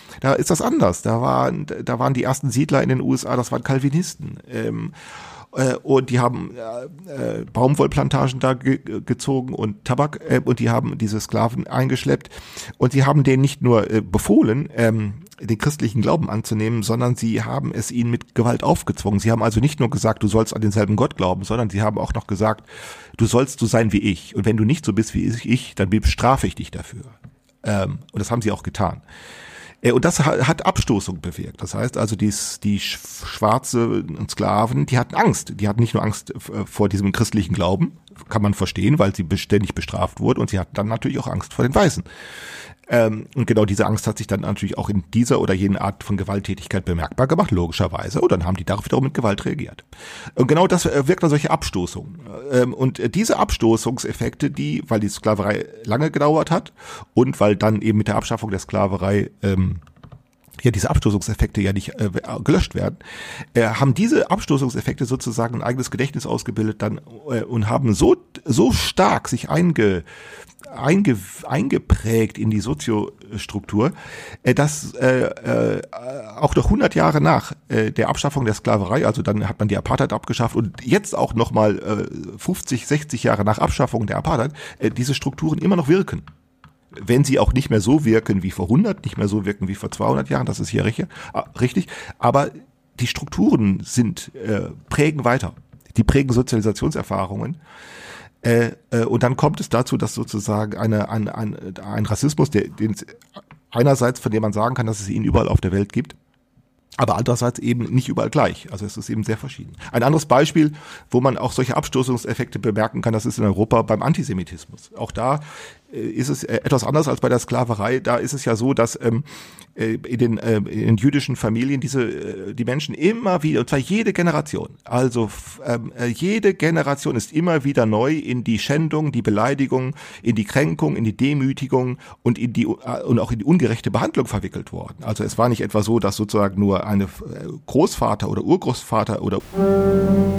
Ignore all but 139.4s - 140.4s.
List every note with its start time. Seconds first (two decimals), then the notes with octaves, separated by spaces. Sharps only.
139.58 F#1 F#2 G3
140.05 G3